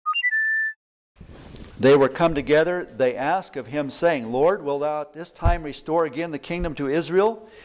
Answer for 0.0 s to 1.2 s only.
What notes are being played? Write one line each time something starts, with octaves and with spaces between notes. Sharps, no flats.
D#6
F7
B6
A6